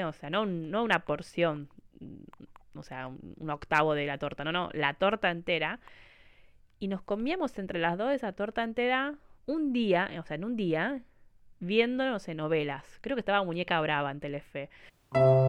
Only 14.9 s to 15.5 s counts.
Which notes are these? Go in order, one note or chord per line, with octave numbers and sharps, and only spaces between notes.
C3 E5